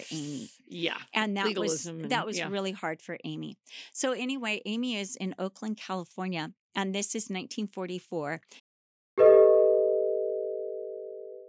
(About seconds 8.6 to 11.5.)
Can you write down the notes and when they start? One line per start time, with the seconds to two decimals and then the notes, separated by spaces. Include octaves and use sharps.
9.18 G4 A4 B4 D#5